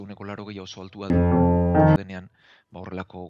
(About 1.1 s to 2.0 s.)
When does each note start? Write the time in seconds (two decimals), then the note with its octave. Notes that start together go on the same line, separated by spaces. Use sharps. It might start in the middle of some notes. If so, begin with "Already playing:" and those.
Already playing: F2
1.32 F2
1.75 D#3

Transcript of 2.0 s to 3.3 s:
denean, ba, horrelako